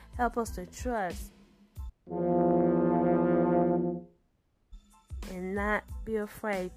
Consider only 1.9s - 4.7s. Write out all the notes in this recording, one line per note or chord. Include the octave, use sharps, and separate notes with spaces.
E2 F3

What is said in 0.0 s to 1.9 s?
help us to trust